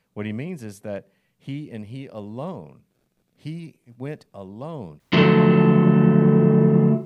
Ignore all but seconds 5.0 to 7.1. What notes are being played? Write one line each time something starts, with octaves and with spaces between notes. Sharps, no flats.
D3 F3 F#3 A3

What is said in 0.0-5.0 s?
what he means is that he and he alone, he went alone.